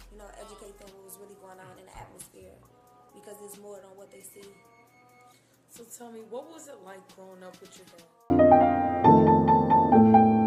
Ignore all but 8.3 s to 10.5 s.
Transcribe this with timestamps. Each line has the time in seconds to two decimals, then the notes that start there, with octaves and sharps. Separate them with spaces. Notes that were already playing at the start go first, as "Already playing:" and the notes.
Already playing: F2 D3 F3 F5
8.39 D#5
8.51 G5
8.60 F5
9.04 F2 D#3 A3 A5
9.27 A5
9.48 A5
9.70 A5
9.92 A2 A3 G5
10.14 G5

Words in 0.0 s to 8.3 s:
You know, educate them what's really going on in the atmosphere, because it's more than what they see. So tell me, what was it like growing up with your dad?